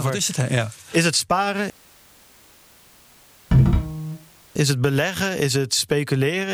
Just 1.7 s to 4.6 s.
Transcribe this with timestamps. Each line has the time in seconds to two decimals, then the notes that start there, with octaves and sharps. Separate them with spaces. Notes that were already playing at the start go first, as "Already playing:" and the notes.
3.51 C3
3.58 G3
3.65 F3
3.73 D#3